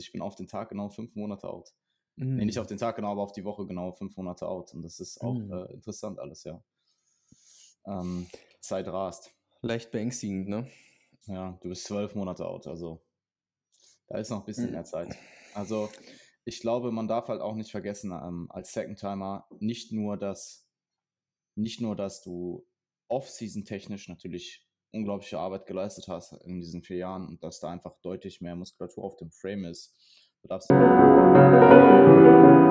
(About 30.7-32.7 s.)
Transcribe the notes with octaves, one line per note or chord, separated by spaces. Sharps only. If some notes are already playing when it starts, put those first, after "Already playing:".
Already playing: C#2 C#3 F#3 B3
B3
C#2
F#3
C#3
B3
A#4
C#3 B3 B4
G3
E3
B3
C#3